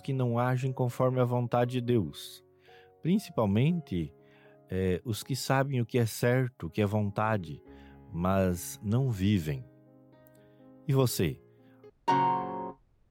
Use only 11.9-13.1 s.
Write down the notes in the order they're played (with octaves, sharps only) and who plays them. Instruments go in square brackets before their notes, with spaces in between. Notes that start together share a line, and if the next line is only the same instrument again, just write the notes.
[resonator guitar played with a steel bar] A#2 C#3 F#3 F#4 C5 A#5